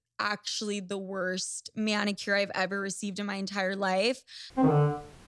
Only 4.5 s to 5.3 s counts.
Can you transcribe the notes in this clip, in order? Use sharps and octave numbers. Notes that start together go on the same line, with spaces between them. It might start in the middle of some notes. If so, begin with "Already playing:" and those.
C4
D#3
D3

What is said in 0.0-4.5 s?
actually the worst manicure I've ever received in my entire life.